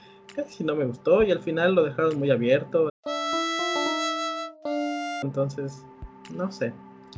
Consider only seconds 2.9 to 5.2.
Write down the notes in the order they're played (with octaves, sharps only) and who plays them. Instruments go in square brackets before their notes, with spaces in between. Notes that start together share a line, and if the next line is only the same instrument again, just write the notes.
[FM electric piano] D4 [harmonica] E5
[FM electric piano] E4
F4
D4
D#4
[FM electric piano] D4 [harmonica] F5